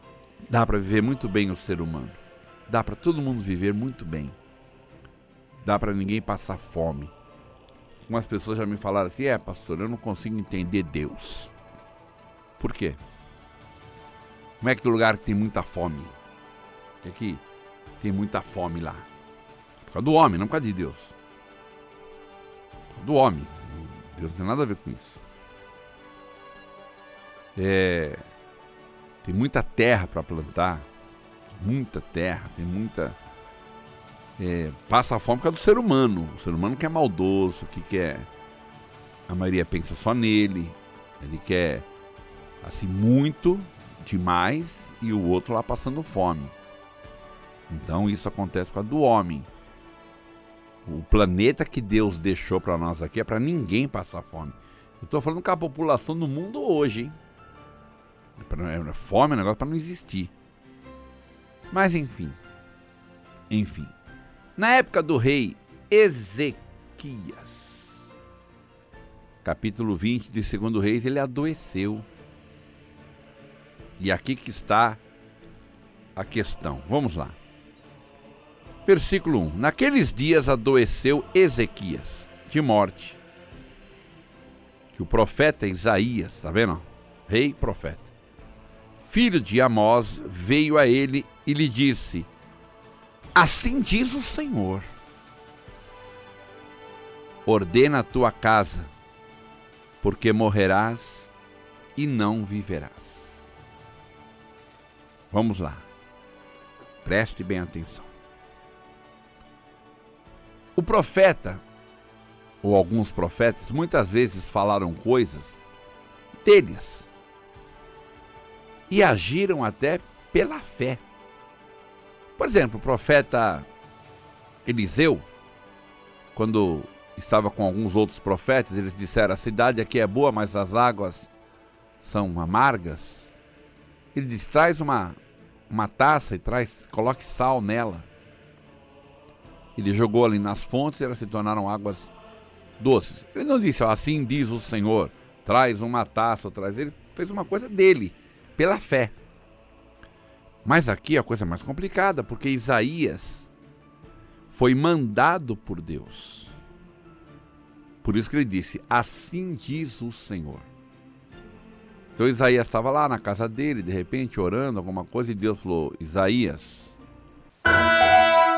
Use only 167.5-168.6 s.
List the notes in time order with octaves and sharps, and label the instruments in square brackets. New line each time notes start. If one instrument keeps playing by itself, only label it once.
[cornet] E4 [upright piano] F#6
[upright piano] F#5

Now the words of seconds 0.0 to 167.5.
dá para viver muito bem o ser humano. Dá para todo mundo viver muito bem. Dá para ninguém passar fome. Algumas pessoas já me falaram assim: é, pastor, eu não consigo entender Deus. Por quê? Como é que tem lugar que tem muita fome? Que aqui tem muita fome lá. Por causa do homem, não por causa de Deus. Por causa do homem. Deus não tem nada a ver com isso. É, tem muita terra para plantar. Muita terra, tem muita é, passa fome por causa do ser humano. O ser humano que é maldoso, que quer. A maioria pensa só nele. Ele quer assim muito demais e o outro lá passando fome. Então isso acontece por causa do homem. O planeta que Deus deixou para nós aqui é para ninguém passar fome. Eu estou falando com a população do mundo hoje, hein? É fome é um negócio para não existir. Mas enfim. Enfim. Na época do rei Ezequias, capítulo 20 de 2 Reis, ele adoeceu. E aqui que está a questão. Vamos lá. Versículo 1: Naqueles dias adoeceu Ezequias de morte. Que o profeta Isaías, está vendo? Rei profeta. Filho de Amós veio a ele e lhe disse: Assim diz o Senhor: Ordena a tua casa, porque morrerás e não viverás. Vamos lá. Preste bem atenção. O profeta, ou alguns profetas, muitas vezes falaram coisas deles e agiram até pela fé. Por exemplo, o profeta Eliseu, quando estava com alguns outros profetas, eles disseram: A cidade aqui é boa, mas as águas são amargas. Ele diz: Traz uma, uma taça e traz, coloque sal nela. Ele jogou ali nas fontes e elas se tornaram águas doces. Ele não disse: Assim diz o Senhor, traz uma taça, traz. Ele fez uma coisa dele, pela fé. Mas aqui é a coisa mais complicada, porque Isaías foi mandado por Deus. Por isso que ele disse: Assim diz o Senhor. Então Isaías estava lá na casa dele, de repente orando alguma coisa, e Deus falou: Isaías,